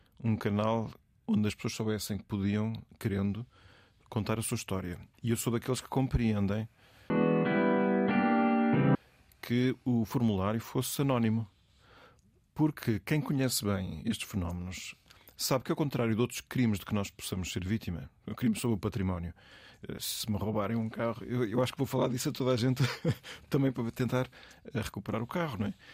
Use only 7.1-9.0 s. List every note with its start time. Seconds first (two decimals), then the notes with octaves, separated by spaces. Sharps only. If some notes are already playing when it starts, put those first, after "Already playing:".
Already playing: E3 G#3 B3 D4 F#4
7.45 G3 B3 E4
8.08 A#3 D4 G4
8.73 C#3 E3 G3 C4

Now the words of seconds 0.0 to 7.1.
um canal onde as pessoas soubessem que podiam, querendo, contar a sua história. E eu sou daqueles que compreendem